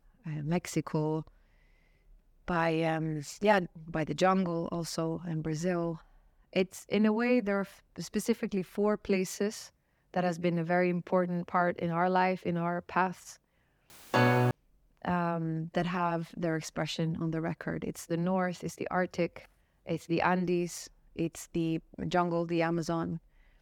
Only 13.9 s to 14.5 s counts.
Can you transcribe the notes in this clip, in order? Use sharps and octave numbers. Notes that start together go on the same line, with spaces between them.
B2 B3 D4 A4 C#5